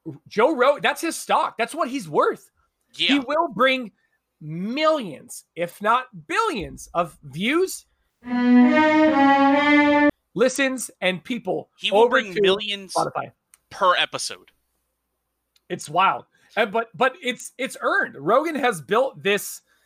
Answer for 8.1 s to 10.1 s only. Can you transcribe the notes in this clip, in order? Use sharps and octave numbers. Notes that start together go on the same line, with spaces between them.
B3
D#4
C#4
D4